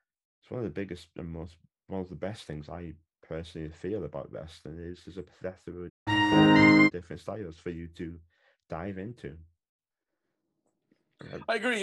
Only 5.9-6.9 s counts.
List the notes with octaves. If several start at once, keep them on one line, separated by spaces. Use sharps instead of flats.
G#2 A#5
D#3 G#3 C4 D#4
G#2 C6